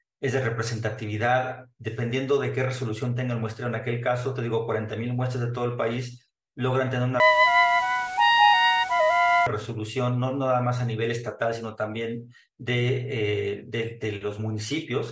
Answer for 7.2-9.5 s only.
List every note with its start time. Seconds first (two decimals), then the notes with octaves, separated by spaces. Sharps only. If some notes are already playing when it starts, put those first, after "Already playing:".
Already playing: D#5 B5
7.45 F5
7.81 F#5
8.17 G#5 A#5
8.38 G#5
8.53 F#5
8.89 F5 B5
8.99 D#5
9.09 F5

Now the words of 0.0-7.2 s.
es de representatividad, dependiendo de qué resolución tenga el muestreo. En aquel caso, te digo, 40 mil muestras de todo el país logran tener una